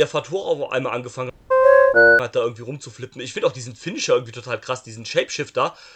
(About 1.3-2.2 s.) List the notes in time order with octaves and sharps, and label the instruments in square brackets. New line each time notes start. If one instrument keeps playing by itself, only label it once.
[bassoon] C5
[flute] C#5
[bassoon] A#2 [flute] F#6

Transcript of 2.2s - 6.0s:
hat, da irgendwie rumzuflippen. Ich finde auch diesen Finisher irgendwie total krass, diesen Shapeshifter,